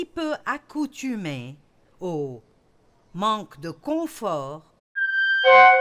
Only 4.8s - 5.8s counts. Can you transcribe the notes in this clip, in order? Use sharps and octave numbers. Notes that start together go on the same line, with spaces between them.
G6
C5 F#5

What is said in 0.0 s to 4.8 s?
peu accoutumés au manque de confort